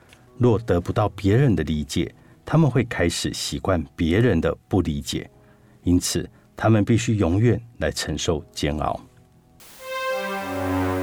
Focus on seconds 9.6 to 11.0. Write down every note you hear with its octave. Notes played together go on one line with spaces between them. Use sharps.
C5
G3
F#2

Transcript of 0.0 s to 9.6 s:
若得不到别人的理解，他们会开始习惯别人的不理解，因此他们必须永远来承受煎熬。